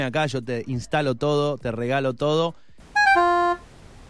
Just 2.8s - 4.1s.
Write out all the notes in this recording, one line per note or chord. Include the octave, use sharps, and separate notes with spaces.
G#5
G5
F4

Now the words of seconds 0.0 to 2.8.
acá, yo te instalo todo, te regalo todo.